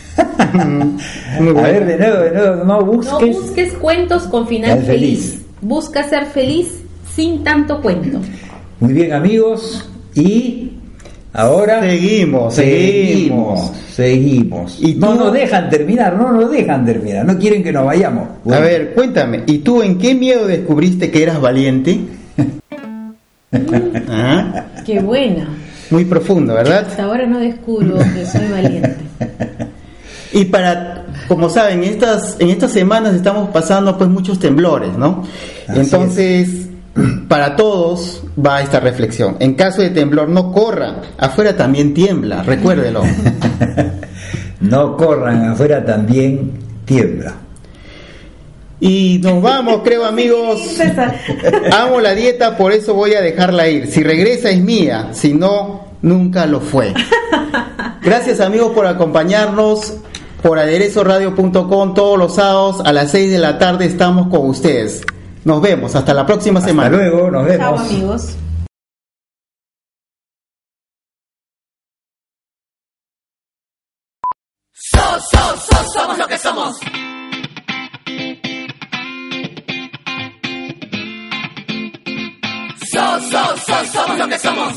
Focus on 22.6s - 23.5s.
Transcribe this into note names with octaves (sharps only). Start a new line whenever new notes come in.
D4
C#4
A3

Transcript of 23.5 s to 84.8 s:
Ah, Qué buena. Muy profundo, ¿verdad? Hasta ahora no descubro que soy valiente. Y para, como saben, estas, en estas semanas estamos pasando pues muchos temblores, ¿no? Así Entonces, para todos va esta reflexión. En caso de temblor, no corran, afuera también tiembla, recuérdelo. no corran, afuera también tiembla. Y nos vamos, creo amigos. Amo la dieta, por eso voy a dejarla ir. Si regresa es mía, si no, nunca lo fue. Gracias amigos por acompañarnos por aderezoradio.com todos los sábados a las 6 de la tarde estamos con ustedes. Nos vemos, hasta la próxima Hasta semana. luego, nos Chao vemos. amigos. So, so, so, somos lo que somos. So, so, so, somos lo que somos.